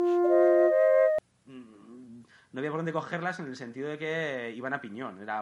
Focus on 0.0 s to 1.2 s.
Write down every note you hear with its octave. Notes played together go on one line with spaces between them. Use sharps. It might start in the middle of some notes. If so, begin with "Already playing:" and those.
Already playing: F4
D5
C5 D#5
C5